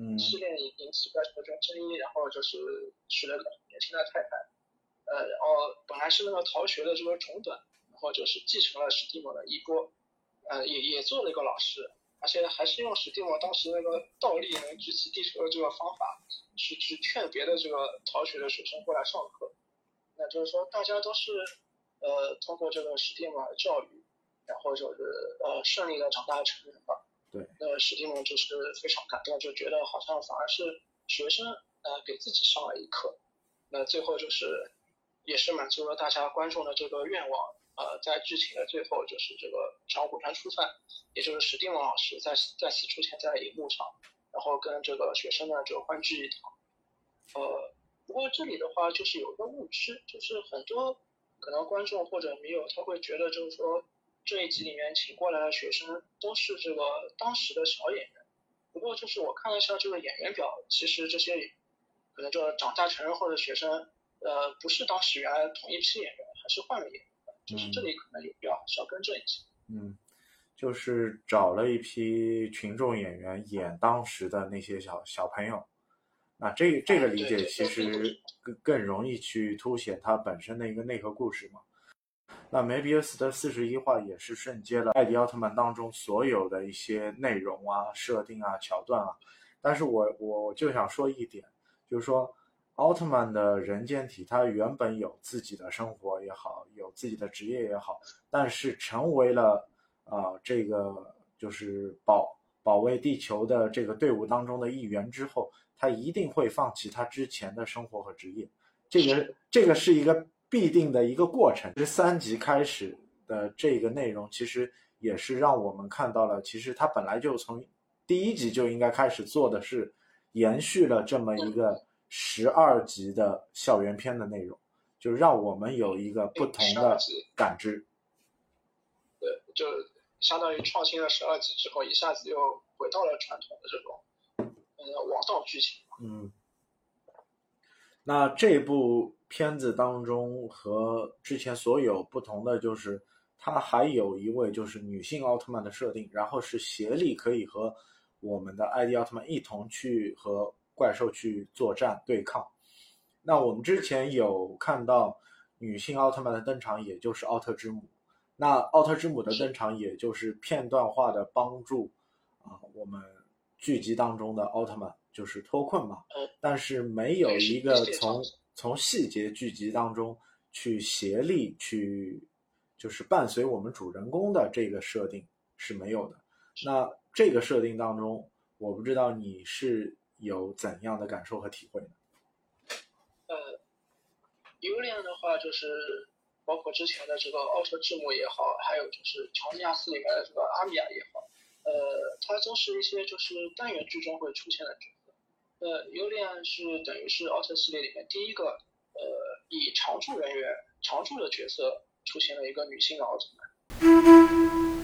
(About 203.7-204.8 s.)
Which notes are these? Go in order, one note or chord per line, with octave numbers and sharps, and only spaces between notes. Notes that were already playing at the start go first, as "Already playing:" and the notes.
E4
E4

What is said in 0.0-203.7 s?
失恋引引起怪兽的这种争议，然后就是娶了个年轻的太太，呃，然后本来是那个逃学的这个中等，然后就是继承了史蒂姆的衣钵，呃，也也做了一个老师，而且还是用史蒂姆当时那个倒立能举起地球的这个方法，去去劝别的这个逃学的学生过来上课，那就是说大家都是呃通过这个史蒂姆的教育，然后就是呃顺利的长大成人吧。对，那史蒂文就是非常感动，就觉得好像反而是学生呃给自己上了一课。那最后就是也是满足了大家观众的这个愿望，呃，在剧情的最后就是这个长谷川初饭，也就是史蒂文老师在再次出现在荧幕上，然后跟这个学生呢就欢聚一堂。呃，不过这里的话就是有一个误区，就是很多可能观众或者迷友他会觉得就是说。这一集里面请过来的学生都是这个当时的小演员，不过就是我看了一下这个演员表，其实这些可能就长大成人后的学生，呃，不是当时原来同一批演员，还是换了演员，就是这里可能有必要需要更正一下。嗯，就是找了一批群众演员演当时的那些小小朋友，那这这个理解其实更更容易去凸显它本身的一个内核故事嘛。那梅比乌斯的四十一话也是瞬接了艾迪奥特曼当中所有的一些内容啊、设定啊、桥段啊。但是我我就想说一点，就是说奥特曼的人间体，他原本有自己的生活也好，有自己的职业也好，但是成为了啊这个就是保保卫地球的这个队伍当中的一员之后，他一定会放弃他之前的生活和职业。这个这个是一个。必定的一个过程。这三集开始的这个内容，其实也是让我们看到了，其实它本来就从第一集就应该开始做的是延续了这么一个十二集的校园片的内容，就让我们有一个不同的感知。对，就相当于创新了十二集之后，一下子又回到了传统的这种嗯王道剧情。嗯，那这部。片子当中和之前所有不同的就是，它还有一位就是女性奥特曼的设定，然后是协力可以和我们的艾迪奥特曼一同去和怪兽去作战对抗。那我们之前有看到女性奥特曼的登场，也就是奥特之母。那奥特之母的登场，也就是片段化的帮助啊，我们剧集当中的奥特曼就是脱困嘛。但是没有一个从。从细节剧集当中去协力去，就是伴随我们主人公的这个设定是没有的。那这个设定当中，我不知道你是有怎样的感受和体会呢？呃，尤利安的话，就是包括之前的这个奥特之母也好，还有就是乔尼亚斯里面的这个阿米娅也好，呃，它都是一些就是单元剧中会出现的角色。呃，尤利安是等于是奥特系列里面第一个，呃，以常驻人员、常驻的角色出现了一个女性的奥特曼。